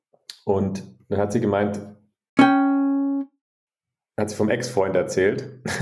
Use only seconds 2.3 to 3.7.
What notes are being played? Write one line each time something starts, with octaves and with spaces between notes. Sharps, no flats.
C#4 G5